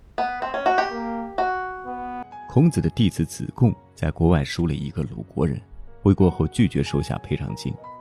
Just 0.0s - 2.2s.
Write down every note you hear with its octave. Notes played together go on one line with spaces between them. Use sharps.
B3
C4
C#4
F#4
G4
A#3
F#4
B3